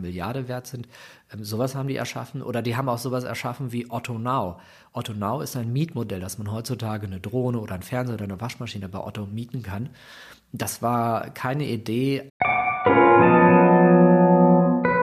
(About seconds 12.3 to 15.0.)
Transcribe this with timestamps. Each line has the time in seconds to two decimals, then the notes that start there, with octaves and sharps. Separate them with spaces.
12.42 F#5 D6
12.86 C#4 F4 A#4 B4
13.19 F3 F#3 B3 D#5 A5
14.85 B4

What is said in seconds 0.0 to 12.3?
Milliarde wert sind, ähm, sowas haben die erschaffen. Oder die haben auch sowas erschaffen wie Otto Now. Otto Now ist ein Mietmodell, dass man heutzutage eine Drohne oder ein Fernseher oder eine Waschmaschine bei Otto mieten kann. Das war keine Idee